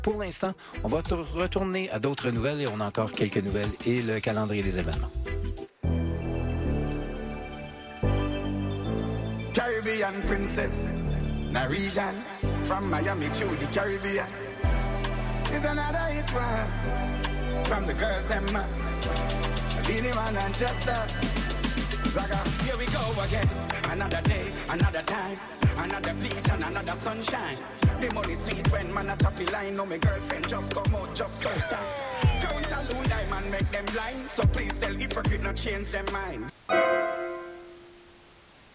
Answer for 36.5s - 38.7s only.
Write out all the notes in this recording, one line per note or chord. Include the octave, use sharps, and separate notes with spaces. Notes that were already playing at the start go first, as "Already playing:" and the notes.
F4 C5 E5 F#5 D#6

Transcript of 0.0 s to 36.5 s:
Pour l'instant on va retourner à d'autres nouvelles et on a encore quelques nouvelles et le calendrier des événements Caribbean princess, Norwegian, from Miami to the Caribbean. Is another hit one from the girls them, Beenie Man and just us. Zaga, here we go again. Another day, another time, another beach and another sunshine. The money sweet when man a choppy line. No, my girlfriend just come out just so time. Saloon diamond make them blind. So please tell hypocrite not change them mind.